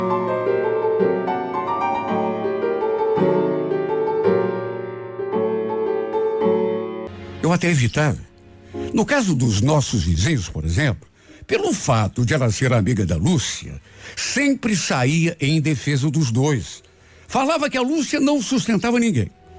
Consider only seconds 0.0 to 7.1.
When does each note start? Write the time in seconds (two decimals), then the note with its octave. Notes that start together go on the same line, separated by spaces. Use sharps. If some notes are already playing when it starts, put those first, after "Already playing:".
Already playing: A#2 F#3 A#5 D6
0.10 A5 C6
0.27 C5 D#5
0.46 G4 A#4
0.63 A4
0.82 A4
0.99 C3 F#3 G4 A#4
1.27 F#5 A5
1.54 A5 C6
1.67 A#5 D6
1.81 G5 A#5
1.95 G5 A#5
2.08 A2 F#3 D#5 G5
2.44 G4
2.62 G4 A#4
2.81 A4
2.98 A4
3.16 C3 D#3 F#3 A4
3.71 G4
3.89 A4
4.07 A4
4.24 A#2 F#3 G4 A#4
5.19 G4
5.32 A2 F#3 A4
5.69 A4
5.86 G4
6.13 A4
6.41 A2 F#3 A4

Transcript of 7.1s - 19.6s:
eu até evitava. No caso dos nossos vizinhos, por exemplo, pelo fato de ela ser amiga da Lúcia, sempre saía em defesa dos dois. Falava que a Lúcia não sustentava ninguém,